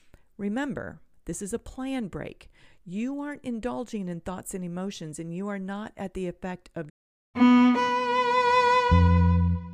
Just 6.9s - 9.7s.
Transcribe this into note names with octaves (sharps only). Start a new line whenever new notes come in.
B3
B4
F2